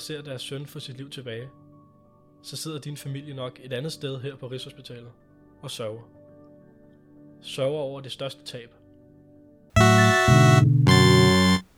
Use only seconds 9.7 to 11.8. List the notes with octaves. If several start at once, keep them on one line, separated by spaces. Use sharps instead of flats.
A2 F#3 F#4 E5
A6
G#2 B2 D3
F#2 F#3 C6 A6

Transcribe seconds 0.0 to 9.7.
ser deres søn få sit liv tilbage, så sidder din familie nok et andet sted her på Rigshospitalet og sørger. Sørger over det største tab.